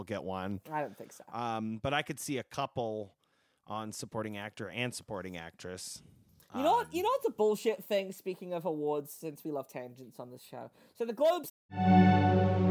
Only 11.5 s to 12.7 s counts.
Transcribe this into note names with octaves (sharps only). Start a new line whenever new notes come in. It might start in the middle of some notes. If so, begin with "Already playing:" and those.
G2 D3 F#3 F#5 A5
G2 F#3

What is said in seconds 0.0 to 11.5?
get one. I don't think so. Um, but I could see a couple on supporting actor and supporting actress. You know um, what? You know what's a bullshit thing? Speaking of awards, since we love tangents on this show, so the Globes